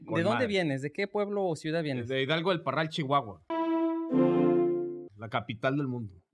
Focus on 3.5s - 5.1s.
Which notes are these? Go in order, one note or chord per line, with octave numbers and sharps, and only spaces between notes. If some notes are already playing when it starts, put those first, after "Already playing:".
Already playing: E4
D3 F3 C4 F4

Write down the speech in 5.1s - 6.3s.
la capital del mundo.